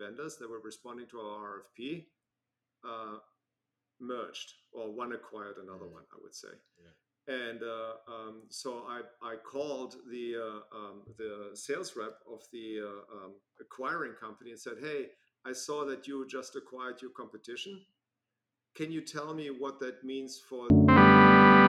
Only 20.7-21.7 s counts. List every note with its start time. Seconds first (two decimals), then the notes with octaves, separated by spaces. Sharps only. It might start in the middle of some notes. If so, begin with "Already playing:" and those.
Already playing: F#2 D3 A3
20.88 C4
20.96 G3 B3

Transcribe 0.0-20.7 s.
vendors that were responding to our RFP uh, merged, or one acquired another mm-hmm. one, I would say. Yeah. And uh, um, so I, I called the uh, um, the sales rep of the uh, um, acquiring company and said, "Hey, I saw that you just acquired your competition. Can you tell me what that means for